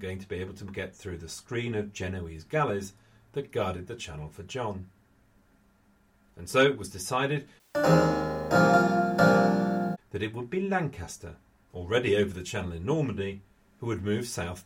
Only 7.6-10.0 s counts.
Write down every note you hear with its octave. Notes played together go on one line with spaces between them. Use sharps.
D4
D#2 D#3 G#3 C4 D#4
C2 A#2 F3 A#3 D#4
F4
C2 A#2 F3 A#3 D4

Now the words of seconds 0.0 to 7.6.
going to be able to get through the screen of Genoese galleys that guarded the channel for John. And so it was decided